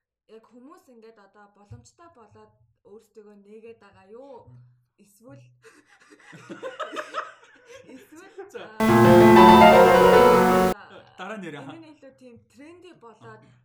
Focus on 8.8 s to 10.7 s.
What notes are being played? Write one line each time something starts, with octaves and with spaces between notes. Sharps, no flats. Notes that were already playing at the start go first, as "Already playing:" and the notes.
Already playing: A3
A#2
F3
A3
F#3 A5 B5
A5 B5
F#3
D#5 F5
F#3 A#4 C5
F#3 C5
B4
F#3 A#4
A#3 A4 B4
F#3
F#3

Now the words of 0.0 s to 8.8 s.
яг хүмүүс ингээд одоо боломжтой болоод өөрсдөө нээгээд байгаа юу? Эсвэл Эсвэл